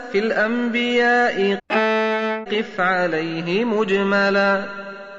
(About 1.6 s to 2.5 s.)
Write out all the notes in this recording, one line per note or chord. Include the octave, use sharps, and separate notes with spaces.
A3